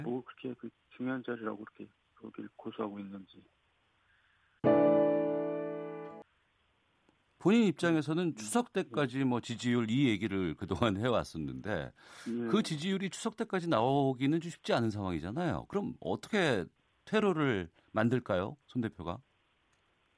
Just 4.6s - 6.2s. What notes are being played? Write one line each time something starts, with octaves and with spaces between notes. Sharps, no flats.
E3 A3 D4 D5